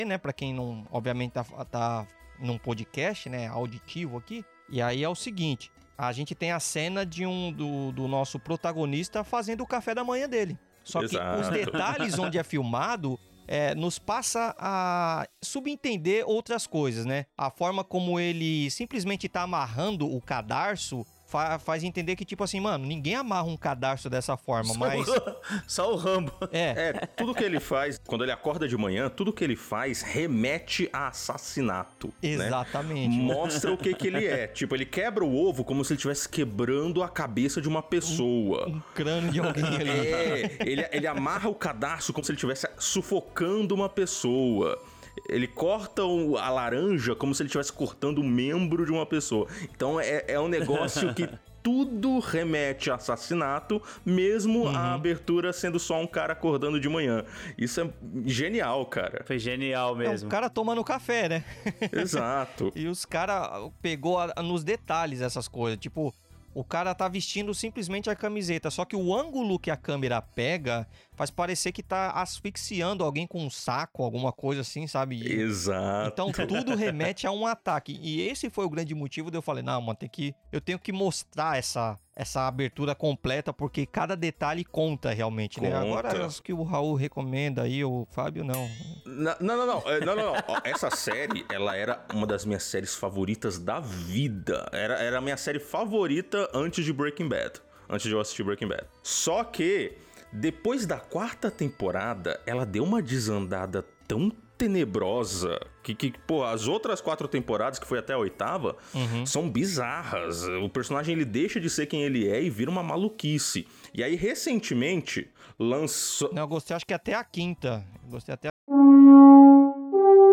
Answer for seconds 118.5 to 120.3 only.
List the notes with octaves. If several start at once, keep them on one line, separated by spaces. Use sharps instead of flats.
C#4
G4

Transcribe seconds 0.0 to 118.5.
né, para quem não, obviamente tá, tá num podcast, né, auditivo aqui. E aí é o seguinte, a gente tem a cena de um do, do nosso protagonista fazendo o café da manhã dele. Só Exato. que os detalhes onde é filmado é, nos passa a subentender outras coisas, né? A forma como ele simplesmente está amarrando o cadarço fa faz entender que, tipo assim, mano, ninguém amarra um cadarço dessa forma, só mas. O, só o Rambo. É. é, tudo que ele faz, quando ele acorda de manhã, tudo que ele faz remete a assassinato. Né? Exatamente. Né? Mostra o que, que ele é. Tipo, ele quebra o ovo como se ele estivesse quebrando a cabeça de uma pessoa. Um, um crânio de alguém ali. É, ele, ele amarra o cadarço como se ele estivesse sufocando uma pessoa. Ele corta a laranja como se ele estivesse cortando o um membro de uma pessoa. Então é, é um negócio que tudo remete a assassinato, mesmo uhum. a abertura sendo só um cara acordando de manhã. Isso é genial, cara. Foi genial mesmo. É, o cara tomando café, né? Exato. e os cara pegou a, nos detalhes essas coisas, tipo, o cara tá vestindo simplesmente a camiseta, só que o ângulo que a câmera pega faz parecer que tá asfixiando alguém com um saco, alguma coisa assim, sabe? Exato. Então tudo remete a um ataque. E esse foi o grande motivo de eu falei, não, mano, tem que eu tenho que mostrar essa essa abertura completa, porque cada detalhe conta realmente, conta. né? Agora, as que o Raul recomenda aí, o Fábio, não. Não, não, não. É, não, não, não. Essa série, ela era uma das minhas séries favoritas da vida. Era, era a minha série favorita antes de Breaking Bad. Antes de eu assistir Breaking Bad. Só que, depois da quarta temporada, ela deu uma desandada tão tenebrosa que, que, pô, as outras quatro temporadas, que foi até a oitava, uhum. são bizarras. O personagem ele deixa de ser quem ele é e vira uma maluquice. E aí, recentemente, lançou. Não, eu gostei, acho que até a quinta. Gostei até